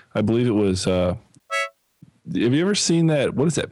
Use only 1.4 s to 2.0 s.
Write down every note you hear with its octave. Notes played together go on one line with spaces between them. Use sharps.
C#5 E5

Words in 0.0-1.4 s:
I believe it was. Uh,